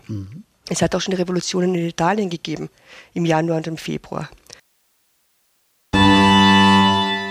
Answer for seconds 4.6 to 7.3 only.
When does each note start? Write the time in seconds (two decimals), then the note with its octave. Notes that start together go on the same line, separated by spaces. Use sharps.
5.94 G2 A5 B5